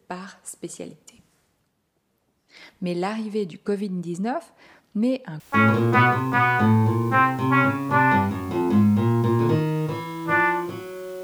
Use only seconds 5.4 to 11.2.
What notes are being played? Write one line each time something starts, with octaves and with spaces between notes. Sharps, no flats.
A2 C#4
B2
A#2
B2 B3
C3
B2 B3
A2
A#2
C3 C4
C3
C#4
C#3
C3 D4
G2
F#2
F2
G#2
A#2
A#2
D3
D#3
E3
F3 D4
F#3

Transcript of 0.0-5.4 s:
par spécialité. Mais l'arrivée du Covid-19 met un